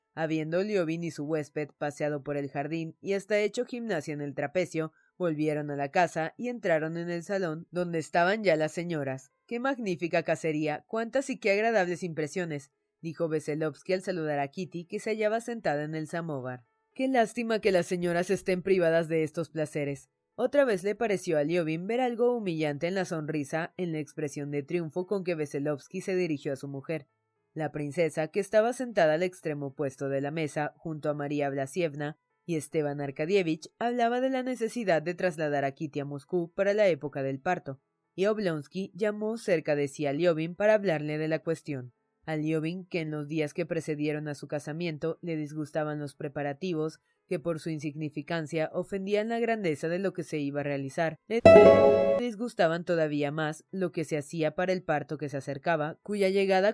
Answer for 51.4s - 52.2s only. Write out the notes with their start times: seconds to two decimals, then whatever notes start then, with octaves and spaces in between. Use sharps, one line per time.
51.45 E5
51.55 G#4
51.65 C#5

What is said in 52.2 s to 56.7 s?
disgustaban todavía más lo que se hacía para el parto que se acercaba, cuya llegada